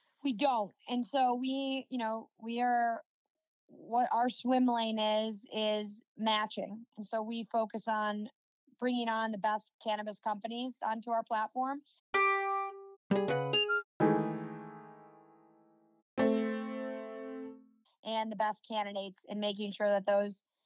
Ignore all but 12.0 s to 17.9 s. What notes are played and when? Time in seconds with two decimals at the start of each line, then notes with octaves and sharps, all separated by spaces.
12.14 G4
13.11 G3 G#4
13.28 C#3 B4 F#5
13.53 G#4 F7
13.69 F6
14.00 D#3 E3 G#3 A3 G#4
16.18 A3 C4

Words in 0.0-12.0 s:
We don't. And so we, you know, we are what our swim lane is is matching. And so we focus on bringing on the best cannabis companies onto our platform